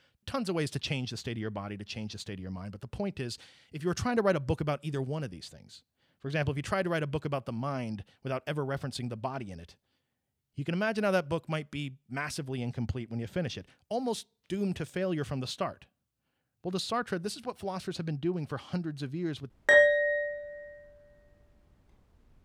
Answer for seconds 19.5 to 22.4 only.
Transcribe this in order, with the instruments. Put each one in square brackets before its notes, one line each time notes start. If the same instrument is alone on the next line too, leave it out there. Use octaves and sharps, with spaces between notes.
[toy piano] D5 [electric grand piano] A#6